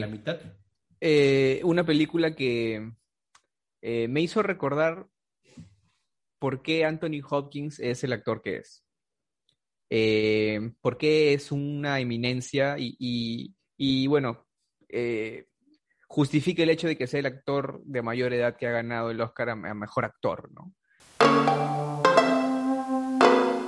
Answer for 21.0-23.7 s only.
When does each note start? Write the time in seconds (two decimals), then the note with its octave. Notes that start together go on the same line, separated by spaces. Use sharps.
21.21 D3 A#3 C#4 C#5
21.47 G5
22.05 F3 C5
22.17 C4 E5
23.21 F#3 A#3 B4